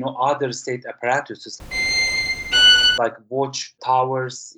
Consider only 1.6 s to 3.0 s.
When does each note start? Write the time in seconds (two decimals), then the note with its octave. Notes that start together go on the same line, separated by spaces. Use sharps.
1.72 C7
2.53 F#6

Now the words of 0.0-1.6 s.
know, other state apparatuses